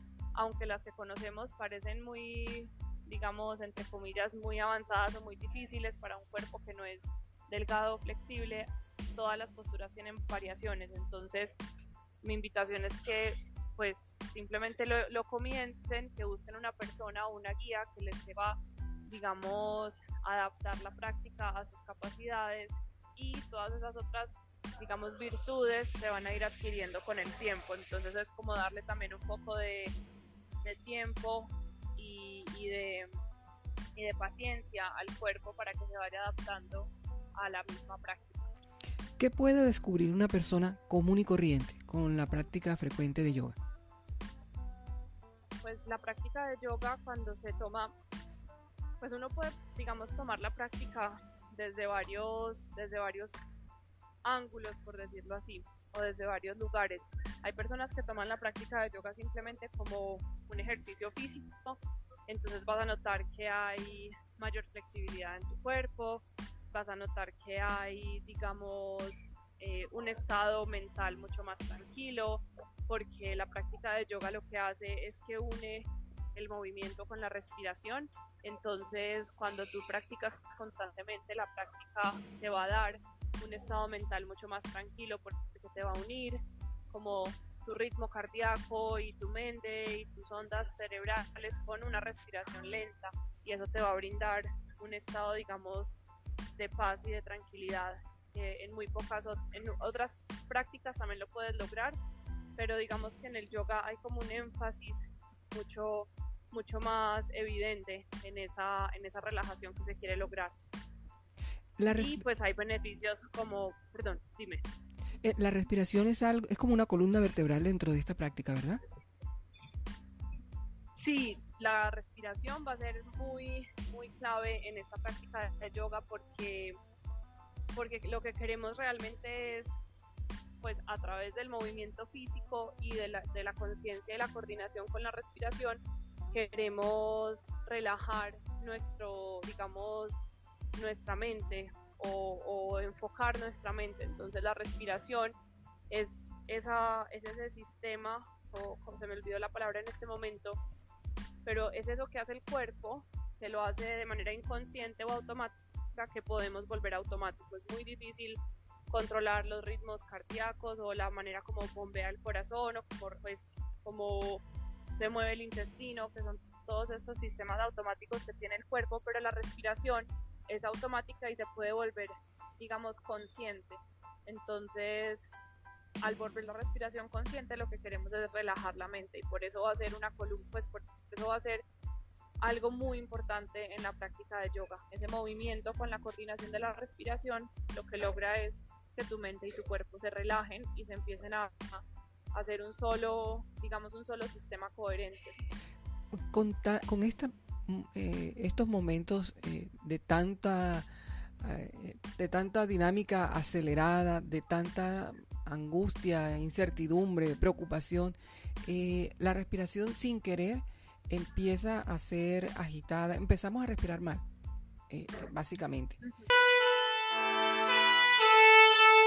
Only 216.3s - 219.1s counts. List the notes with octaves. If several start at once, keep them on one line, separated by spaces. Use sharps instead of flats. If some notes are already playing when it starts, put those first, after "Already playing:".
Already playing: B4
A4
A3 E4 G4
B4
A4
A4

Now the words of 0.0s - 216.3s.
aunque las que conocemos parecen muy, digamos, entre comillas, muy avanzadas o muy difíciles para un cuerpo que no es delgado o flexible, todas las posturas tienen variaciones, entonces mi invitación es que pues simplemente lo, comiencen, que busquen una persona o una guía que les sepa, digamos, adaptar la práctica a sus capacidades y todas esas otras digamos, virtudes se van a ir adquiriendo con el tiempo. Entonces es como darle también un poco de, tiempo y, de, y de paciencia al cuerpo para que se vaya adaptando a la misma práctica. ¿Qué puede descubrir una persona común y corriente con la práctica frecuente de yoga? Pues la práctica de yoga cuando se toma, pues uno puede, digamos, tomar la práctica desde varios, desde varios ángulos, por decirlo así, o desde varios lugares. Hay personas que toman la práctica de yoga simplemente como un ejercicio físico, entonces vas a notar que hay mayor flexibilidad en tu cuerpo, vas a notar que hay, digamos, eh, un estado mental mucho más tranquilo, porque la práctica de yoga lo que hace es que une el movimiento con la respiración. Entonces, cuando tú practicas constantemente, la práctica te va a dar un estado mental mucho más tranquilo porque te va a unir como tu ritmo cardíaco y tu mente y tus ondas cerebrales con una respiración lenta y eso te va a brindar un estado digamos de paz y de tranquilidad en muy pocas en otras prácticas también lo puedes lograr pero digamos que en el yoga hay como un énfasis mucho mucho más evidente en esa en esa relajación que se quiere lograr y pues hay beneficios como, perdón, dime. Eh, la respiración es algo, es como una columna vertebral dentro de esta práctica, ¿verdad? Sí, la respiración va a ser muy, muy clave en esta práctica de yoga porque, porque lo que queremos realmente es, pues a través del movimiento físico y de la, de la conciencia y la coordinación con la respiración, queremos relajar nuestro, digamos, nuestra mente o, enfocar nuestra mente. Entonces la respiración es, esa, es ese sistema, o como se me olvidó la palabra en este momento, pero es eso que hace el cuerpo, que lo hace de manera inconsciente o automática, que podemos volver automático. Es muy difícil controlar los ritmos cardíacos o la manera como bombea el corazón o como, pues, como se mueve el intestino, que son todos estos sistemas automáticos que tiene el cuerpo, pero la respiración es automática y se puede volver, digamos, consciente. Entonces, al volver la respiración consciente, lo que queremos es relajar la mente y por eso va a ser una columna, pues por eso va a ser algo muy importante en la práctica de yoga. Ese movimiento con la coordinación de la respiración lo que logra es que tu mente y tu cuerpo se relajen y se empiecen a, hacer un solo, digamos, un solo sistema coherente. Con, con esta Mm, eh, estos momentos eh, de tanta eh, de tanta dinámica acelerada, de tanta angustia, incertidumbre, preocupación, la respiración sin querer empieza a ser agitada, empezamos a respirar mal, básicamente.